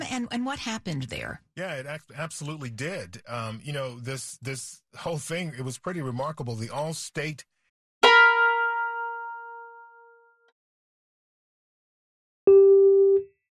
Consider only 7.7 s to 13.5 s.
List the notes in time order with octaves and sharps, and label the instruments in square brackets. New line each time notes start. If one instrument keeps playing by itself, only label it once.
[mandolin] A#4 B5
[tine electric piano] G4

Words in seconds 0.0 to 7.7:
And and what happened there? Yeah, it absolutely did. Um, you know, this this whole thing it was pretty remarkable. The all state